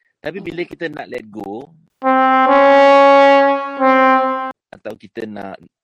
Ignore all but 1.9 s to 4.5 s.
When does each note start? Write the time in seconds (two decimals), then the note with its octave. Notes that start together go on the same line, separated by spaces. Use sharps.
2.04 C4
2.48 C#4
3.80 C4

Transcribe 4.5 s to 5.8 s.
atau kita nak,